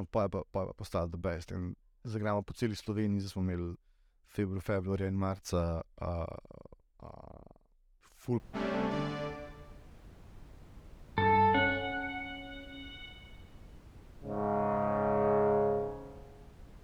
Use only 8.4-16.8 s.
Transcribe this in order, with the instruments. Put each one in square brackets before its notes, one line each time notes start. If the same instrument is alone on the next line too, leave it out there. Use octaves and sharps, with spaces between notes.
[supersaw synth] C3 G3 A3 C#4 D4
D3 D5
[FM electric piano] G2 [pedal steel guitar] A4
[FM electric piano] C#4 [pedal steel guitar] F#5
[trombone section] G#2 C#3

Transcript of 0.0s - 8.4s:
pa je pa, pa, pa postalo the best. In zagramo po celi Sloveniji, zdaj smo imeli februar, februarja in marca, a, a, full